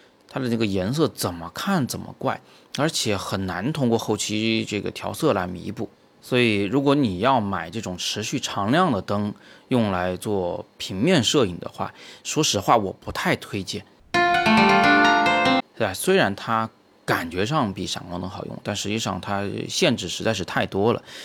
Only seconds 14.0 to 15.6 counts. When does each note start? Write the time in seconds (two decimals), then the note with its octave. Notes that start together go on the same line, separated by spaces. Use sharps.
14.14 F4
14.34 F#5
14.46 A3
14.57 G3
14.69 F4
14.83 D4
15.04 A#5
15.26 C5
15.45 C4